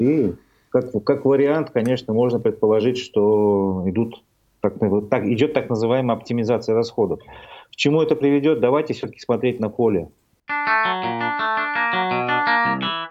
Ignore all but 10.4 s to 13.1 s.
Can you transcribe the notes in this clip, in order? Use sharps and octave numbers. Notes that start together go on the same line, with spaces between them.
D4
A3
F#3
A#2
D4
A3
D4
A#3
F#3
B2
D4
A#3
C2
E3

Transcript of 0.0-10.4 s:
И как, как вариант, конечно, можно предположить, что идут так, так, идет так называемая оптимизация расходов. К чему это приведет? Давайте все-таки смотреть на поле.